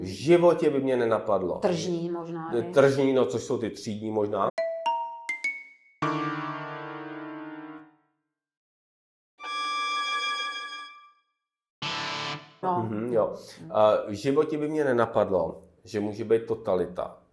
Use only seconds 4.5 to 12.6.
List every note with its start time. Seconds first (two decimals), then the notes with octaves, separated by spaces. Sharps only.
4.58 E5
4.86 A#5
5.29 C7
5.44 C#7
6.02 D3 D#3 E4 C#6 D6
9.43 D6 G#6
11.83 D3 E4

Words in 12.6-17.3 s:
No. Mm-hmm, jo. v životě by mě nenapadlo, že může být totalita